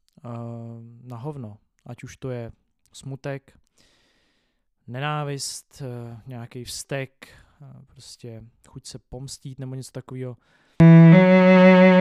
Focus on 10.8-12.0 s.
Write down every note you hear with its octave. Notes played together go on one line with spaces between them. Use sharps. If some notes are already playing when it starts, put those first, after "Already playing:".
Already playing: E3
F#3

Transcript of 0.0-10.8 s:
uh, na hovno, ať už to je smutek, nenávist, uh, nějaký vztek, uh, prostě chuť se pomstít nebo něco takového,